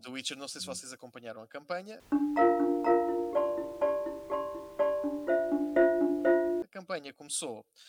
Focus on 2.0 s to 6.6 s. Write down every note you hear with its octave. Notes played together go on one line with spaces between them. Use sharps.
D4
F4 A#4 F5 A#5
D4
F4 A#4 F5 A#5
E4
G4 D5 A5 C6
E4
G4 D5 A5 C6
E4
G4 D5 A5 C6
E4
G4 D5 A5 C6
D4
F4 C5 E5
D4
F4 C5 E5
D4
F4 C5 E5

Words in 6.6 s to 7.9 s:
A campanha começou: